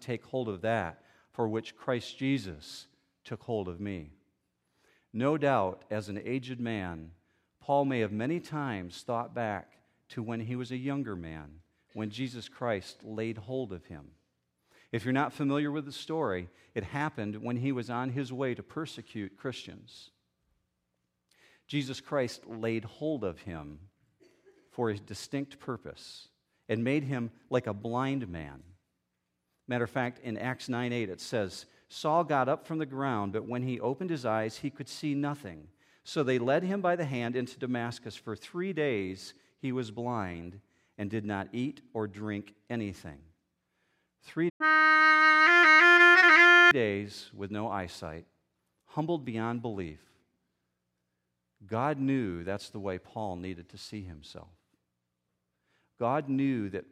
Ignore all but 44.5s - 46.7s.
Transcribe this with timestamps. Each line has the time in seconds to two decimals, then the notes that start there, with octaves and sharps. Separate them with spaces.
44.62 D#4
45.47 F4
45.64 D#4
45.80 F4
45.98 F4
46.15 F#4
46.22 F4
46.29 D#4
46.37 F4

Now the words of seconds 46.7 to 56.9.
days with no eyesight, humbled beyond belief. God knew that's the way Paul needed to see himself. God knew that